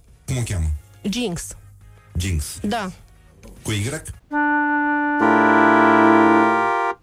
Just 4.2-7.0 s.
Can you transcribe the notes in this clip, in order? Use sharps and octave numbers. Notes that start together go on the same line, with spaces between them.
D4
A2 E4 F4 G4 A#4